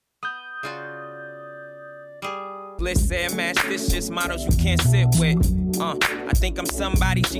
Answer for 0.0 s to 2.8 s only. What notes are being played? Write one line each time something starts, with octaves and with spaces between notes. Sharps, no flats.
B3 D#6 G6
C#3 F4 F#4 D5
G3 G#4 D#6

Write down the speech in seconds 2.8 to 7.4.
list, Air Max dishes, models you can't sit with. Uh, I think I'm somebody she